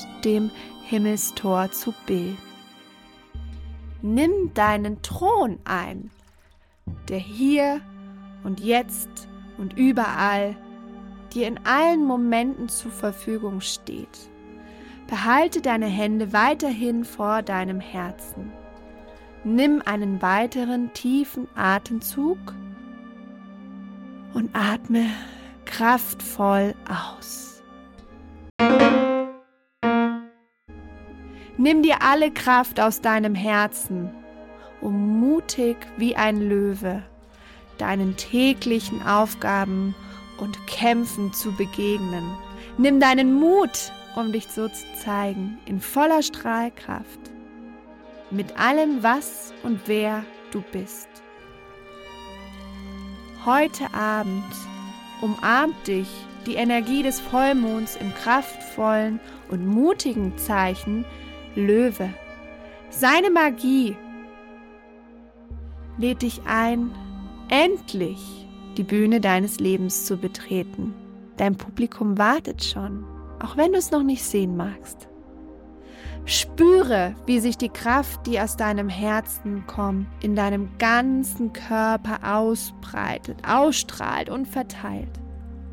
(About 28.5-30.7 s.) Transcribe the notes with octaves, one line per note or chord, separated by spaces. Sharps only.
A#3
C4
A#3 C#4
C4
A#3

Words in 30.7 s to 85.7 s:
Nimm dir alle Kraft aus deinem Herzen, um mutig wie ein Löwe deinen täglichen Aufgaben und Kämpfen zu begegnen. Nimm deinen Mut um dich so zu zeigen, in voller Strahlkraft, mit allem, was und wer du bist. Heute Abend umarmt dich die Energie des Vollmonds im kraftvollen und mutigen Zeichen Löwe. Seine Magie lädt dich ein, endlich die Bühne deines Lebens zu betreten. Dein Publikum wartet schon auch wenn du es noch nicht sehen magst. Spüre, wie sich die Kraft, die aus deinem Herzen kommt, in deinem ganzen Körper ausbreitet, ausstrahlt und verteilt.